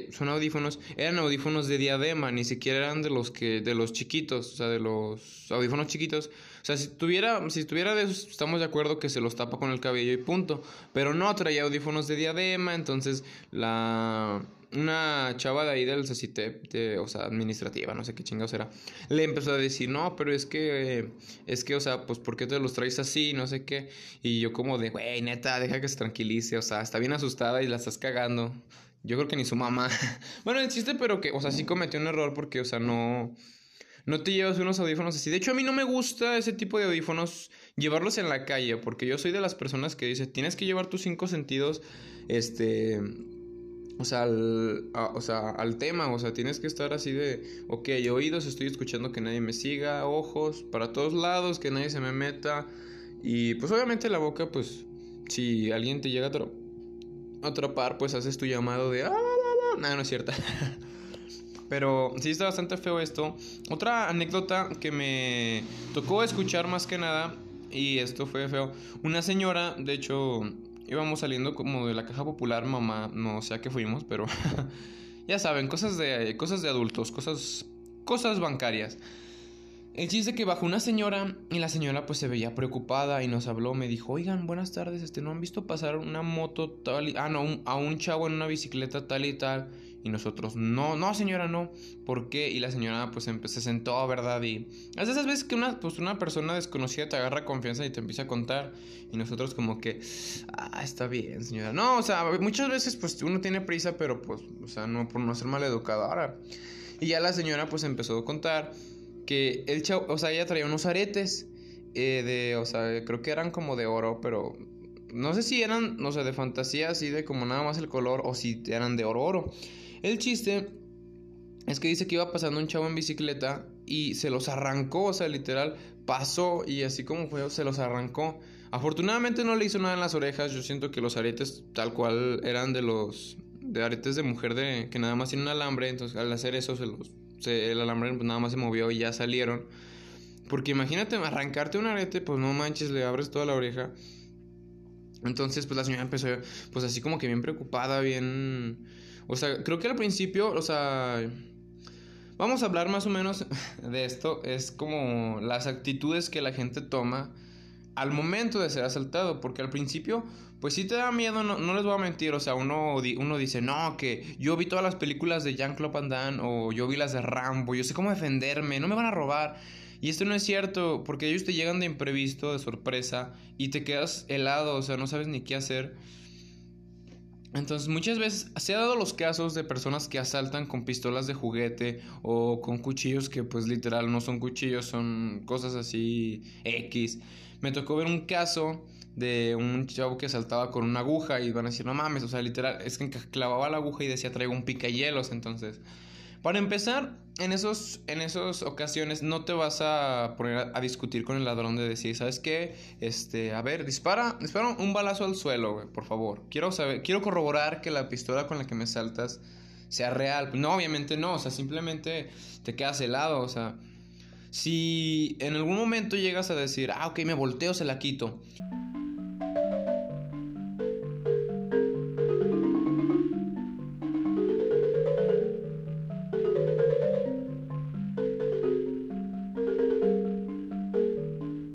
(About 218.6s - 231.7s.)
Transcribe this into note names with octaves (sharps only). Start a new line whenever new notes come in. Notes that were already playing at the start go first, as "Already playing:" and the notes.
Already playing: F#3
B3
D4
F#3
D4 E5 F#5
D5 E5
G3
C#5 D#5
B3 D5 E5
D3
D4
G3
B3 A4 B4
D3
D3 G#4 A#4
G3
C4 G#4 A#4
D3
D3 G#4 A#4
F#4 G#4
G3 G4 A4
D4 E4
C4 D4 E4
D#4
D3 D#4
D4 E4
D4 D#4 F4
G3
B3
D3
D4 D#4
D#4
G3 D#4
F#4 G#4
B3 G4 A4
A4 B4
D3 G#4 A#4
A4 B4
D#3 A#4 C5
B4 C#5
F#3 A4 B4
G#4 A#4
A3
D#3
D#3
F#3
A3 G4 A4
F#4 G#4
D#3 B4 C#5
A4 B4
D3 A#4 C5
B4 C#5
G3 C5 D5
B4 C#5
C4
D3
D3
G3
C4 A4 B4
D3 A4 B4
G4 A4
C4 F#4 G#4
C4
G3
G3
C4 A#4
G4 A4
C4 G#4 A#4
G4 A4
G3 G#4 A#4
G3
D4
G3
A#3 G#4 A#4
D#3
D4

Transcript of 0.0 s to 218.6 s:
son audífonos, eran audífonos de diadema, ni siquiera eran de los que, de los chiquitos, o sea, de los audífonos chiquitos. O sea, si tuviera, si tuviera de esos, estamos de acuerdo que se los tapa con el cabello y punto. Pero no, traía audífonos de diadema, entonces la una chava de ahí del CCT, o sea, administrativa, no sé qué chingados era, le empezó a decir, no, pero es que, es que, o sea, pues, ¿por qué te los traes así? No sé qué. Y yo como de, güey, neta, deja que se tranquilice, o sea, está bien asustada y la estás cagando. Yo creo que ni su mamá. bueno, el pero que, o sea, sí cometió un error porque, o sea, no... No te llevas unos audífonos así. De hecho, a mí no me gusta ese tipo de audífonos llevarlos en la calle, porque yo soy de las personas que dice, tienes que llevar tus cinco sentidos, este, o sea, al, o sea, al tema, o sea, tienes que estar así de, ok, oídos, estoy escuchando que nadie me siga, ojos, para todos lados, que nadie se me meta. Y pues obviamente la boca, pues, si alguien te llega a atrapar, pues haces tu llamado de... Ah, no, no es cierta. Pero sí está bastante feo esto. Otra anécdota que me tocó escuchar más que nada, y esto fue feo. Una señora, de hecho, íbamos saliendo como de la caja popular, mamá, no sé a qué fuimos, pero ya saben, cosas de, cosas de adultos, cosas, cosas bancarias. El chiste que bajó una señora y la señora pues se veía preocupada y nos habló, me dijo, oigan, buenas tardes, este, ¿no han visto pasar una moto tal y... Ah, no, a un chavo en una bicicleta tal y tal. Y nosotros, no, no señora, no. ¿Por qué? Y la señora pues se sentó, ¿verdad? Y es esas veces que una, pues, una persona desconocida te agarra confianza y te empieza a contar. Y nosotros como que, ah, está bien, señora. No, o sea, muchas veces pues uno tiene prisa, pero pues, o sea, no por no ser mal educado. Y ya la señora pues empezó a contar que el chavo, o sea, ella traía unos aretes eh, de, o sea, creo que eran como de oro, pero no sé si eran, no sé, de fantasía, así de como nada más el color, o si eran de oro oro. El chiste es que dice que iba pasando un chavo en bicicleta y se los arrancó, o sea, literal, pasó y así como fue, se los arrancó. Afortunadamente no le hizo nada en las orejas, yo siento que los aretes tal cual eran de los de aretes de mujer de que nada más tiene un alambre, entonces al hacer eso se los el alambre pues, nada más se movió y ya salieron. Porque imagínate arrancarte un arete, pues no manches, le abres toda la oreja. Entonces, pues la señora empezó, pues así como que bien preocupada, bien... O sea, creo que al principio, o sea... Vamos a hablar más o menos de esto. Es como las actitudes que la gente toma al momento de ser asaltado. Porque al principio, pues sí te da miedo, no, les voy a mentir. O sea, uno, uno dice, no, que yo vi todas las películas de Jean-Claude Van Damme o yo vi las de Rambo, yo sé cómo defenderme, no me van a robar. Y esto no es cierto, porque ellos te llegan de imprevisto, de sorpresa, y te quedas helado, o sea, no sabes ni qué hacer. Entonces muchas veces se ha dado los casos de personas que asaltan con pistolas de juguete o con cuchillos que pues literal no son cuchillos, son cosas así X. Me tocó ver un caso de un chavo que asaltaba con una aguja y van a decir, no mames, o sea, literal, es que clavaba la aguja y decía traigo un hielos entonces para empezar, en en esas ocasiones no te vas a poner a, discutir con el ladrón de decir, ¿sabes qué? Este, a ver, dispara, dispara un balazo al suelo, por favor. Quiero saber, quiero corroborar que la pistola con la que me saltas sea real. No, obviamente no, o sea, simplemente te quedas helado, o sea, si en algún momento llegas a decir, ah, ok, me volteo, se la quito.